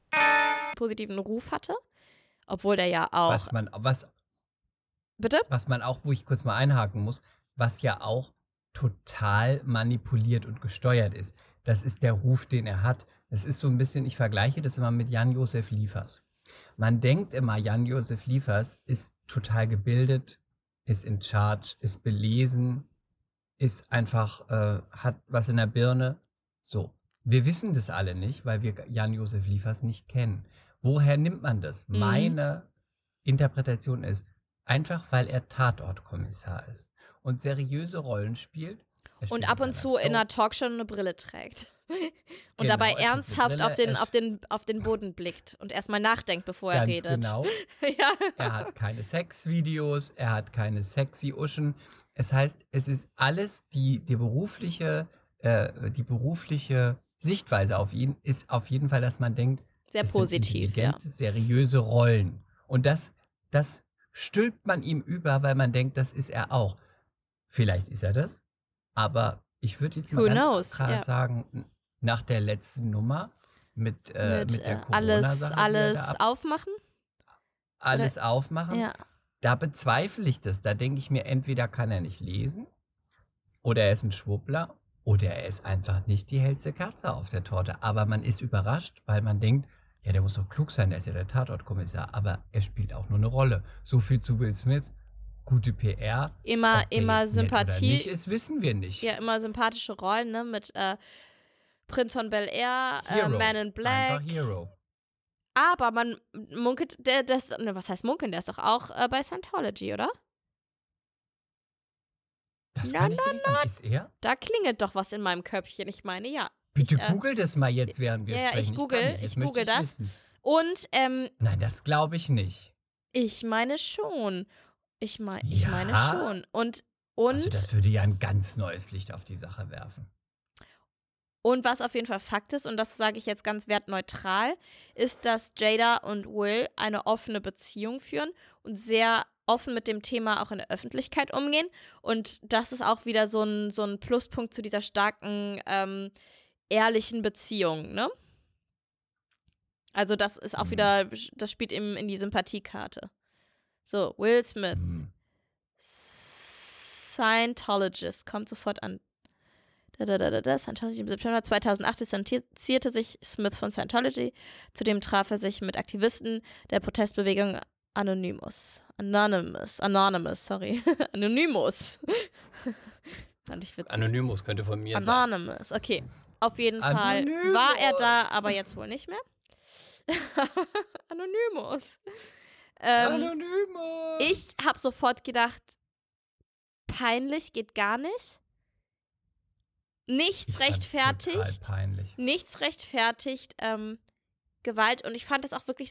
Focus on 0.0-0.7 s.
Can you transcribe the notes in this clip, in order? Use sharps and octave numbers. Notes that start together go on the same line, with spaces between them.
D4 D#4 A4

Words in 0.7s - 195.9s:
positiven Ruf hatte. Obwohl der ja auch. Was man, was, Bitte? was man auch, wo ich kurz mal einhaken muss, was ja auch total manipuliert und gesteuert ist. Das ist der Ruf, den er hat. Das ist so ein bisschen, ich vergleiche das immer mit Jan-Josef Liefers. Man denkt immer, Jan-Josef Liefers ist total gebildet, ist in charge, ist belesen, ist einfach, äh, hat was in der Birne. So. Wir wissen das alle nicht, weil wir Jan-Josef Liefers nicht kennen. Woher nimmt man das? Mhm. Meine Interpretation ist, einfach weil er Tatortkommissar ist und seriöse Rollen spielt. Spielt Und ab in und zu in Soap. einer Talkshow eine Brille trägt. Und Genau, dabei er ernsthaft auf, den, auf, den, auf den Boden blickt und erstmal nachdenkt, bevor er redet. Genau. ja. Er hat keine Sexvideos, er hat keine sexy Uschen. Es heißt, es ist alles die, die berufliche, äh, die berufliche Sichtweise auf ihn ist auf jeden Fall, dass man denkt, Sehr positiv, ja. seriöse Rollen. Und das, das stülpt man ihm über, weil man denkt, das ist er auch. Vielleicht ist er das, aber ich würde jetzt mal Who ganz knows, klar ja. sagen, nach der letzten Nummer mit, äh, mit, Mit, der äh, alles, alles aufmachen. alles aufmachen, Ja. da bezweifle ich das. Da denke ich mir, entweder kann er nicht lesen oder er ist ein Schwuppler oder er ist einfach nicht die hellste Katze auf der Torte. Aber man ist überrascht, weil man denkt, ja, der muss doch klug sein, der ist ja der Tatortkommissar. Aber er spielt auch nur eine Rolle. So viel zu Will Smith. Gute PR. Immer, immer Sympathie. nicht ist, wissen wir nicht. Ja, immer sympathische Rollen, ne? Mit äh, Prinz von Bel Air, äh. Man in Black. Einfach Hero. Aber man munkelt, der, das, ne, was heißt munkeln? Der ist doch auch äh, bei Scientology, oder? Das Na, kann ich dir nicht sagen. Ist er? Da klingelt doch was in meinem Köpfchen. Ich meine, ja. Bitte Ich, äh, google das mal jetzt, während wir ja, ja, ich sprechen. google- ich möchte google das. wissen. Und ähm, Nein, das glaube ich nicht. ich meine schon. Ich, mein, ich Ja? meine schon. Und, und, Also das würde ja ein ganz neues Licht auf die Sache werfen. und was auf jeden Fall Fakt ist, und das sage ich jetzt ganz wertneutral, ist, dass Jada und Will eine offene Beziehung führen und sehr offen mit dem Thema auch in der Öffentlichkeit umgehen. Und das ist auch wieder so ein, so ein Pluspunkt zu dieser starken, ähm, ehrlichen Beziehung, ne? Also das ist auch Mhm. wieder, das spielt eben in die Sympathiekarte. So, Will Smith. Hm. Scientologist kommt sofort an. Da, da, da, da, da. Scientology im September 2008 distanzierte sich Smith von Scientology. Zudem traf er sich mit Aktivisten der Protestbewegung Anonymous. Anonymous. Anonymous, sorry. Anonymous. Fand ich witzig. Anonymous könnte von mir sein. Anonymous, okay. Auf jeden Fall Anonymous. war er da, aber jetzt wohl nicht mehr. Anonymous. Ähm, Anonymous. ich habe sofort gedacht, peinlich geht gar nicht. Nichts Ich fand's rechtfertigt. Nichts rechtfertigt ähm, Gewalt. Und ich fand das auch wirklich